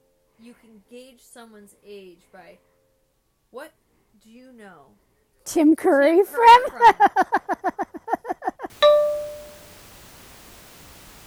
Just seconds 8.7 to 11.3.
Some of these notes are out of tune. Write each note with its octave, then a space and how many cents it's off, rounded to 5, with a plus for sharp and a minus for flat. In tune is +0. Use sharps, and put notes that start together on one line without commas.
D5 +20 D6 +0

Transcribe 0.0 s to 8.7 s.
you can gauge someone's age by what do you know Tim Curry Tim from. Curry from.